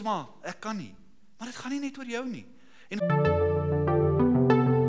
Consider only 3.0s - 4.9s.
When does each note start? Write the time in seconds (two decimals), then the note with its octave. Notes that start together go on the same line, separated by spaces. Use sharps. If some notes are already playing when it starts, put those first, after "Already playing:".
Already playing: F3 D5
3.09 D3 A4
3.25 F2 A4
3.41 D3
3.56 D3
3.72 D3
3.87 F3 G4
4.03 F2
4.19 B3
4.35 C3
4.50 B3 A4
4.66 C3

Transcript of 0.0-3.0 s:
maar, ek kan nie. Maar dit gaan nie net oor jou nie. En